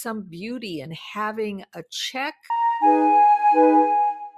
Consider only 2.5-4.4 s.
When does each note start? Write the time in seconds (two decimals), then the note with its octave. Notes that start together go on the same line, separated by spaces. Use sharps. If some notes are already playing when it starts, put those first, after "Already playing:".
Already playing: A#5
2.81 D#4 G#4 B4 G#5
3.53 D#4 G#4 B4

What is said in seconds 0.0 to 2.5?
some beauty in having a check